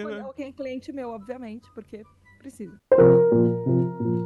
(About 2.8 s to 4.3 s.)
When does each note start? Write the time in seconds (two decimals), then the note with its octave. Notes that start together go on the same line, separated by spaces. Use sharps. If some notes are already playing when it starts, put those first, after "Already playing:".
2.92 C5
2.98 C3 F3 A#4
3.32 A#2 F3
3.66 C3 F3
4.00 A#2 F3